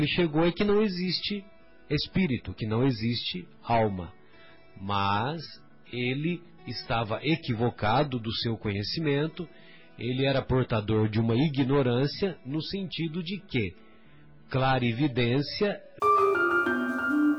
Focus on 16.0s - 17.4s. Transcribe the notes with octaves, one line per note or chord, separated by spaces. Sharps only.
G#4 D6
G4 D#6
F4 F6
F4 F6
B3 G6
C4
F6
D4